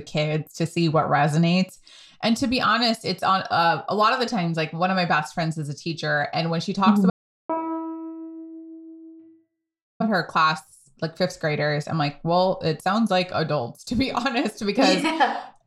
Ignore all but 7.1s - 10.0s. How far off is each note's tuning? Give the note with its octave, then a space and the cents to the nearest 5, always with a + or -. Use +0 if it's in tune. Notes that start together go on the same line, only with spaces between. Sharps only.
E4 -25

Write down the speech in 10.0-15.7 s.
about her class like fifth graders. I'm like, well, it sounds like adults, to be honest, because Yeah.